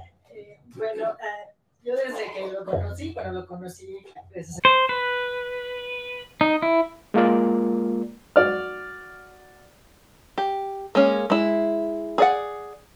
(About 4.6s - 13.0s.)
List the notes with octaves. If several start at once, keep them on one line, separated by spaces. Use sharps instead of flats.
C5
B4
D#4
E4
G#3 A#3 F4 A#4 D5
F#4 D5 F6
G4
G#3 A#3 C#4
G#3 E4
G#4 D5 F#5